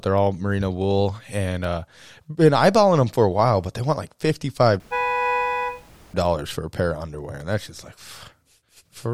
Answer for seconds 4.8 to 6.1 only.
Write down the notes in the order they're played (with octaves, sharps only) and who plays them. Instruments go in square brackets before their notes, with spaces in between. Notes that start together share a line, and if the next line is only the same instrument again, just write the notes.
[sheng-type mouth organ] B4 G#5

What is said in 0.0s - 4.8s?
they're all merino wool. And uh, been eyeballing them for a while, but they want like fifty five